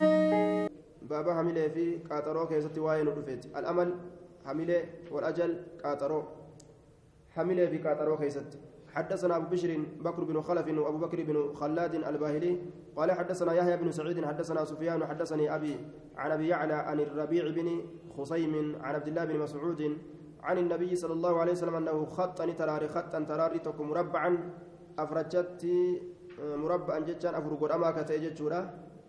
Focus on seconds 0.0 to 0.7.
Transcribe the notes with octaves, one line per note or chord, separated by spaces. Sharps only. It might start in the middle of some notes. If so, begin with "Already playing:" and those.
Already playing: F#3 D#4
G#4